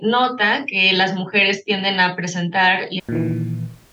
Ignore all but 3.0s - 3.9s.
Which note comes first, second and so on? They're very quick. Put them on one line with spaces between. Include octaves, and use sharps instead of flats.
A#2 D#3 E3